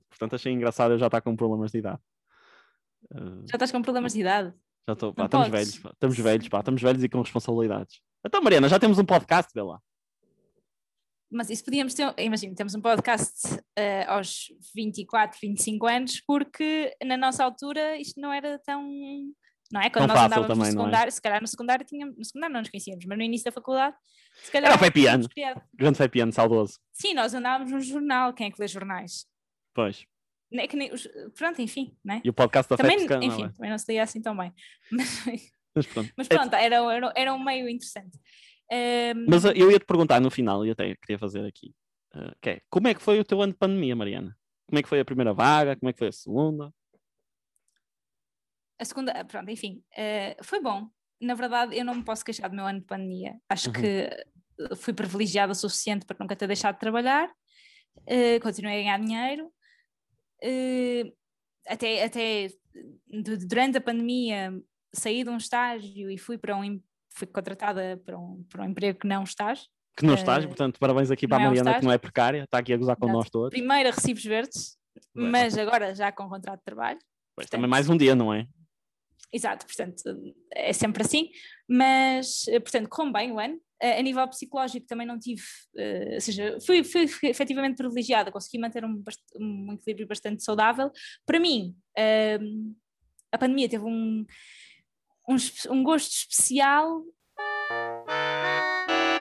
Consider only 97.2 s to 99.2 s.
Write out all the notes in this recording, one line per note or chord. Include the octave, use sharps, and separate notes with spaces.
G#4 D5
A#2
D3 D#4 A4 B4 D6
F#4
F#2 D4 E4 C#5 F#5 G5 A#5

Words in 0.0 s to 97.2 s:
Portanto, achei engraçado eu já estar com problemas de idade. Uh... Já estás com problemas de idade? Já estou, pá, estamos velhos, pá, estamos velhos, pá, estamos velhos e com responsabilidades. Então, Mariana, já temos um podcast, vê lá mas isso podíamos ter, imagina, temos um podcast uh, aos 24, 25 anos, porque na nossa altura isto não era tão. Não é? Quando tão nós andávamos também, no é? secundário, é? se calhar no secundário, tínhamos, no secundário não nos conhecíamos, mas no início da faculdade, se calhar. Era o Fepiano, grande Fepiano, saudoso. Sim, nós andávamos no jornal, quem é que lê jornais? Pois. É que nem os, pronto, enfim, né? E o podcast da também, Fepscan, Enfim, não é? também não se lia assim tão bem. Mas, mas pronto, mas pronto era, era, era um meio interessante. Um... Mas eu ia te perguntar no final, e até queria fazer aqui, uh, que é, como é que foi o teu ano de pandemia, Mariana? Como é que foi a primeira vaga? Como é que foi a segunda? A segunda, pronto, enfim, uh, foi bom. Na verdade, eu não me posso queixar do meu ano de pandemia. Acho uhum. que fui privilegiada o suficiente para nunca ter deixado de trabalhar, uh, continuei a ganhar dinheiro. Uh, até, até durante a pandemia saí de um estágio e fui para um fui contratada para um, para um emprego que não estás. Que não estás, uh, portanto, parabéns aqui para a é Mariana, que não é precária, está aqui a gozar com nós todos. Primeiro a recibos verdes, Bem, mas agora já com contrato de trabalho. Pois portanto, também mais um dia, não é? Exato, portanto, é sempre assim, mas, portanto, correu bem o ano. A nível psicológico também não tive, uh, ou seja, fui, fui, fui efetivamente privilegiada, consegui manter um, um equilíbrio bastante saudável. Para mim, uh, a pandemia teve um, um, um gosto especial